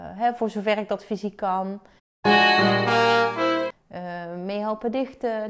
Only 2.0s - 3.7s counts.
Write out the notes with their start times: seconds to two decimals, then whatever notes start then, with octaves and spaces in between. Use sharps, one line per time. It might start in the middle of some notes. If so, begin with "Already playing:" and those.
2.25 F3 G#3 D4 F#4 D#5 G#5
2.58 A#2 G3 G#3
2.86 A#3 G#5
3.36 E4 C5